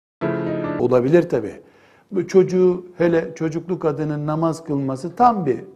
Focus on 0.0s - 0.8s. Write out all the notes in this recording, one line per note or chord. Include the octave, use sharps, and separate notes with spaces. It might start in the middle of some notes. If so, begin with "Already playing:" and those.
C#3 F3 A3 E4
D#4
D4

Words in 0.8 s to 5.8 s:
Olabilir tabi. Bu çocuğu hele çocuklu kadının namaz kılması tam bir